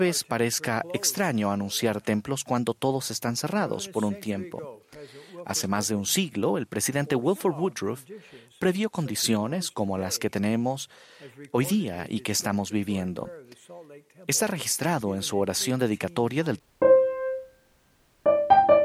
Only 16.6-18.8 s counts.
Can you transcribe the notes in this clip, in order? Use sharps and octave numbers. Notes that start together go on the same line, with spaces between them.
C5
D5
G5
D5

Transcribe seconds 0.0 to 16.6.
vez parezca extraño anunciar templos cuando todos están cerrados por un tiempo. Hace más de un siglo, el presidente Wilford Woodruff previó condiciones como las que tenemos hoy día y que estamos viviendo. Está registrado en su oración dedicatoria del